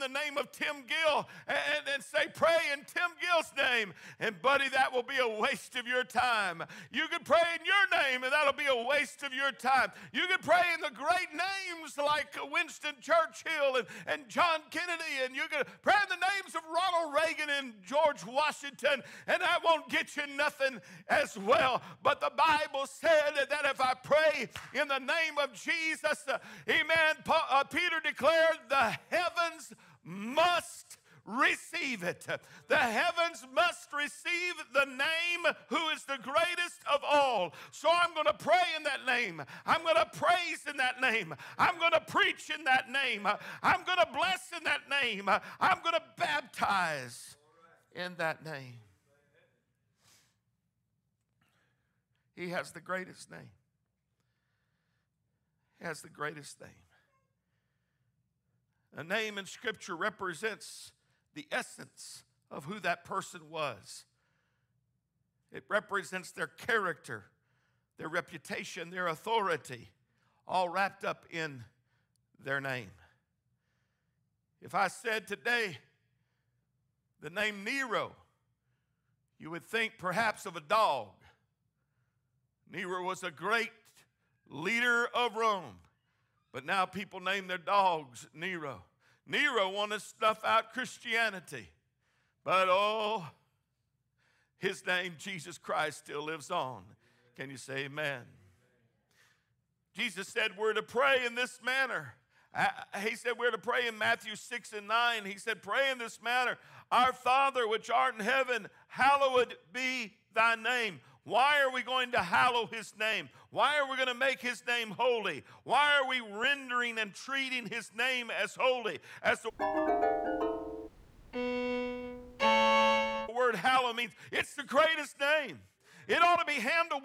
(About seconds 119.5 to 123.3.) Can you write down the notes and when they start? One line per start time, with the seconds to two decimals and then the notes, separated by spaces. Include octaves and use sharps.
119.59 D4 G4 D#5 G5 A#5 B5
119.74 D#4 F#4 D#5 A#5 D6
119.86 C#4 E4 G#4 A#4 F5
120.02 A4 C5 D#5 F5 G5
120.25 D4 D#4 C5
120.41 E4 A4 A#4 E5 A#5 C6
121.34 B3
122.39 A3 C#5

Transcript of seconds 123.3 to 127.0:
word hallow means, it's the greatest name. It ought to be handled